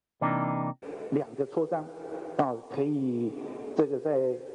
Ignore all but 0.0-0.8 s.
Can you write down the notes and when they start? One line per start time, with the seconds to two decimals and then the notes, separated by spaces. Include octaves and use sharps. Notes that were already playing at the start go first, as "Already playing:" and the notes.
0.21 C3 E3 A#3 D4 D#4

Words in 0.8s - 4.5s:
两个戳章，啊，可以这个在